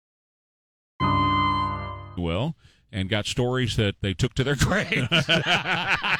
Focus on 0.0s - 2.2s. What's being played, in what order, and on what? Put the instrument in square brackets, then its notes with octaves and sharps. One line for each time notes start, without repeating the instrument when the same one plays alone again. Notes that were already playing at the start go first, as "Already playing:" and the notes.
[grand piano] C#2 G2 D#6 [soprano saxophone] C6